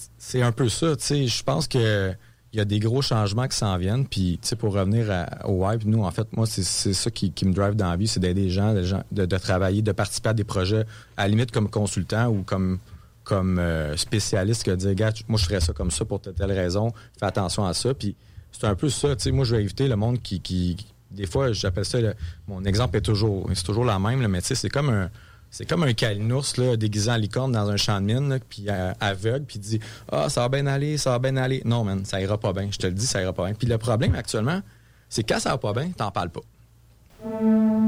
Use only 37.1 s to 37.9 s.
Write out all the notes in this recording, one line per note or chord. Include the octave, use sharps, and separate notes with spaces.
A3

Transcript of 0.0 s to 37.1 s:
c'est un peu ça. Je pense que il y a des gros changements qui s'en viennent. Puis, tu sais, pour revenir au Hype, nous, en fait, moi, c'est ça qui, me drive dans la vie, c'est d'aider les gens, gens de, travailler, de participer à des projets, à la limite comme consultant ou comme comme euh, spécialiste va dire, gars, moi, je ferais ça comme ça pour telle, telle raison, fais attention à ça. Puis, c'est un peu ça. Tu sais, moi, je vais éviter le monde qui, qui des fois, j'appelle ça, le- mon exemple est toujours, c'est toujours la même, là, mais tu sais, c'est comme un, c'est comme un calinours là, déguisé en licorne dans un champ de mine, là, puis euh, aveugle, puis dit Ah, ça va bien aller, ça va bien aller. Non, man, ça ira pas bien. Je te le dis, ça ira pas bien. Puis le problème actuellement, c'est quand ça va pas bien, t'en parles pas.